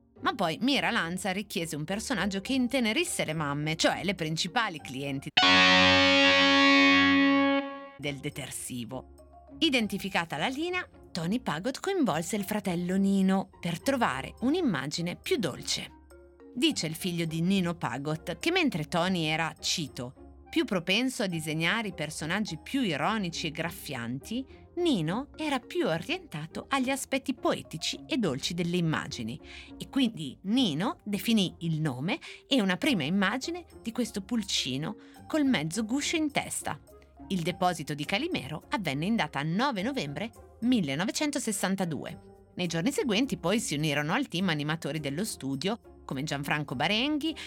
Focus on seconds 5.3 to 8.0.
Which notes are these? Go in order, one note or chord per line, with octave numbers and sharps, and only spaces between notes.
C#4 F#5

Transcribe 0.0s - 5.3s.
Ma poi Mira Lanza richiese un personaggio che intenerisse le mamme, cioè le principali clienti